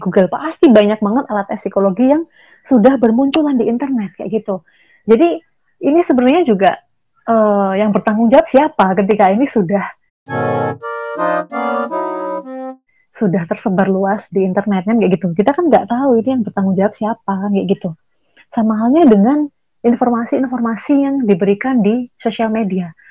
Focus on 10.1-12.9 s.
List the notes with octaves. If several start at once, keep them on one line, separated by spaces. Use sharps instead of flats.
G#2 B2 D#3 C#4 A4 G#5
A#4 D5
F3 D4 D#4 F4 C5 D#5
A#3 B3 C#4 D5 F5
F#3 D#4 E4
C4